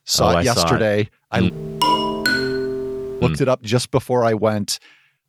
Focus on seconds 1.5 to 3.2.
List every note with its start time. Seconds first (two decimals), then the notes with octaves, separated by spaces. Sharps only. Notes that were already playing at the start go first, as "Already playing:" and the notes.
Already playing: D#3 A3 D#4 G4
1.82 A3 D#4 G4 C5 B5
2.25 C3 F#6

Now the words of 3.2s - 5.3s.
looked it up just before I went,